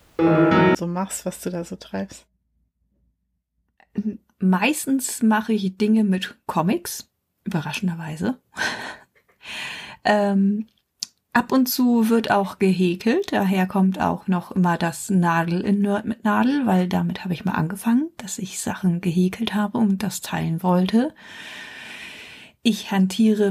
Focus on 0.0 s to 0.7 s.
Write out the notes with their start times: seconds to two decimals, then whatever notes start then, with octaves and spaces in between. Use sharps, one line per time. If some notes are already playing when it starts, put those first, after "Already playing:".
0.19 E3
0.27 D#3
0.35 E3
0.51 F#3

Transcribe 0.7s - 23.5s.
so machst, was du da so treibst. Meistens mache ich Dinge mit Comics, überraschenderweise. ähm, ab und zu wird auch gehäkelt, daher kommt auch noch immer das Nadel in Nerd mit Nadel, weil damit habe ich mal angefangen, dass ich Sachen gehäkelt habe und das teilen wollte. Ich hantiere